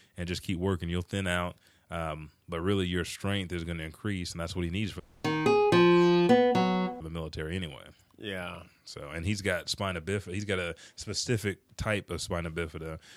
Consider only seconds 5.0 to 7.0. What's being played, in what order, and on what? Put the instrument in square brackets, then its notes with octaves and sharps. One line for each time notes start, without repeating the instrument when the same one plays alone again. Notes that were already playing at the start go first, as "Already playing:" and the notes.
[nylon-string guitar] D#3
G#4
F3
B3
F#3